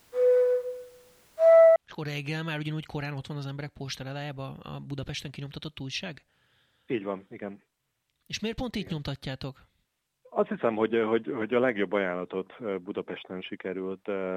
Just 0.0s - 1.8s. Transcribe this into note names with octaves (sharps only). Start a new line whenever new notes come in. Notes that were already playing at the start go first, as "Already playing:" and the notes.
B4
E5